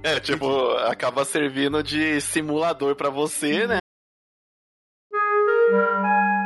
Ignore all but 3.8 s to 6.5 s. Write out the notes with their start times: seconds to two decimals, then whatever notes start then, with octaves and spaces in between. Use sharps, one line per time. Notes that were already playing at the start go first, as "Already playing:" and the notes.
5.13 G#4
5.47 A#4
5.70 G3
6.04 G#5